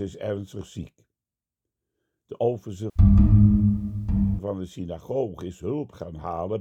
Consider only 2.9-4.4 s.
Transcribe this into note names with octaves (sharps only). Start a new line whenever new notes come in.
G2
G#2
G2